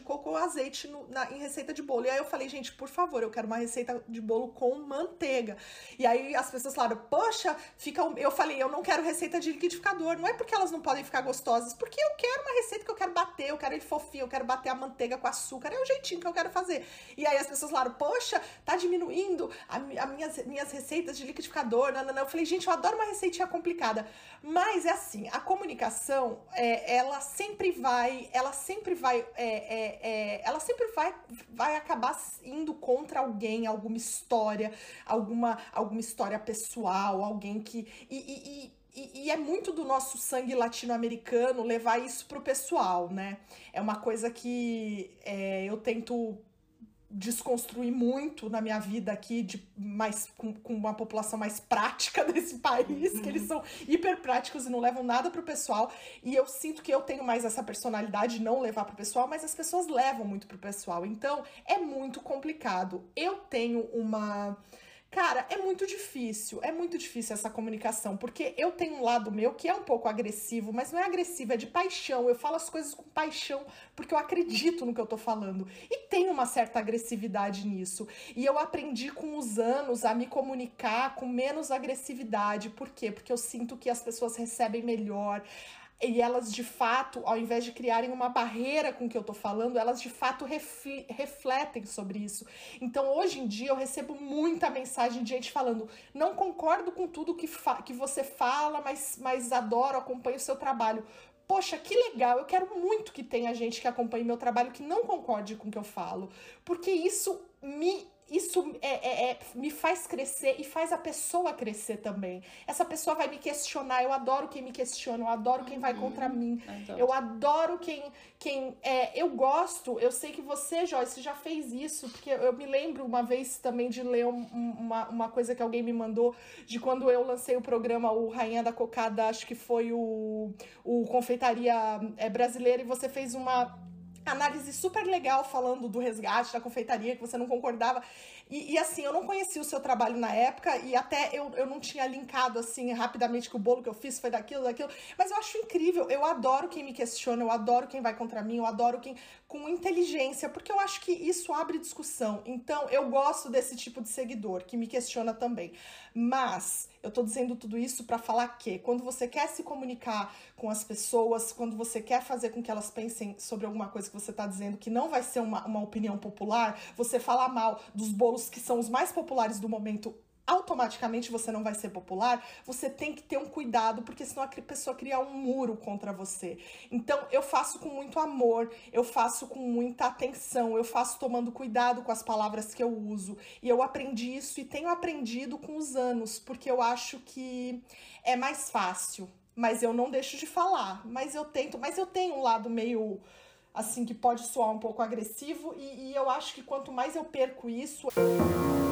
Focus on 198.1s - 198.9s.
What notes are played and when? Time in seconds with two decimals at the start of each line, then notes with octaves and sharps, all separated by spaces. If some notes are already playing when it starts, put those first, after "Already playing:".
198.17 F3 A#4 C5
198.39 E2
198.61 C#3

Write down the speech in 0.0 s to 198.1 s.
coco ou azeite no, na, em receita de bolo. E aí eu falei, gente, por favor, eu quero uma receita de bolo com manteiga. E aí as pessoas falaram, poxa, fica. um-" Eu falei, eu não quero receita de liquidificador. Não é porque elas não podem ficar gostosas, porque eu quero uma receita que eu quero bater, eu quero ele fofinho, eu quero bater a manteiga com açúcar, é o jeitinho que eu quero fazer. E aí as pessoas falaram, poxa, tá diminuindo a, mi- a minhas, minhas receitas de liquidificador. Não, não, não. Eu falei, gente, eu adoro uma receitinha complicada. Mas é assim, a comunicação, é, ela sempre vai, ela sempre vai, é, é, é, ela sempre vai, vai acabar indo contra alguém, alguma história, alguma, alguma história pessoal, alguém que. E, e- e- e, e é muito do nosso sangue latino-americano levar isso pro pessoal, né? É uma coisa que é, eu tento desconstruir muito na minha vida aqui de mais com, com uma população mais prática desse país, que eles são hiper práticos e não levam nada pro pessoal. E eu sinto que eu tenho mais essa personalidade de não levar pro pessoal, mas as pessoas levam muito pro pessoal. Então, é muito complicado. Eu tenho uma Cara, é muito difícil, é muito difícil essa comunicação, porque eu tenho um lado meu que é um pouco agressivo, mas não é agressivo, é de paixão. Eu falo as coisas com paixão, porque eu acredito no que eu tô falando. E tem uma certa agressividade nisso. E eu aprendi com os anos a me comunicar com menos agressividade. Por quê? Porque eu sinto que as pessoas recebem melhor. E elas de fato, ao invés de criarem uma barreira com o que eu tô falando, elas de fato refletem sobre isso. Então hoje em dia eu recebo muita mensagem de gente falando: não concordo com tudo que, que você fala, mas, mas adoro, acompanho o seu trabalho. Poxa, que legal! Eu quero muito que tenha gente que acompanhe meu trabalho que não concorde com o que eu falo, porque isso me isso é, é- é- me faz crescer e faz a pessoa crescer também. Essa pessoa vai me questionar. Eu adoro quem me questiona, eu adoro quem vai contra mim. adoro. Eu adoro quem. quem é, eu gosto, eu sei que você, Joyce, já fez isso, porque eu me lembro uma vez também de ler um- um- uma, uma coisa que alguém me mandou de quando eu lancei o programa O Rainha da Cocada, acho que foi o, o Confeitaria é, Brasileira, e você fez uma análise super legal falando do resgate da confeitaria, que você não concordava. E, e, assim, eu não conhecia o seu trabalho na época e até eu, eu não tinha linkado assim rapidamente que o bolo que eu fiz foi daquilo, daquilo. Mas eu acho incrível, eu adoro quem me questiona, eu adoro quem vai contra mim, eu adoro quem com inteligência, porque eu acho que isso abre discussão. Então, eu gosto desse tipo de seguidor que me questiona também. Mas eu tô dizendo tudo isso para falar que quando você quer se comunicar com as pessoas, quando você quer fazer com que elas pensem sobre alguma coisa que você está dizendo que não vai ser uma, uma opinião popular, você falar mal dos bolos que são os mais populares do momento automaticamente você não vai ser popular, você tem que ter um cuidado, porque senão a pessoa cria um muro contra você. Então, eu faço com muito amor, eu faço com muita atenção, eu faço tomando cuidado com as palavras que eu uso. E eu aprendi isso e tenho aprendido com os anos, porque eu acho que é mais fácil. Mas eu não deixo de falar, mas eu tento, mas eu tenho um lado meio assim que pode soar um pouco agressivo e, e eu acho que quanto mais eu perco isso